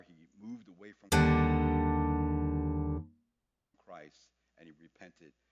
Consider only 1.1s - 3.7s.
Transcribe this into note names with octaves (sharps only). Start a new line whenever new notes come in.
D#2 D3 G3 D4 F#5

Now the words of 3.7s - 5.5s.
Christ and he repented.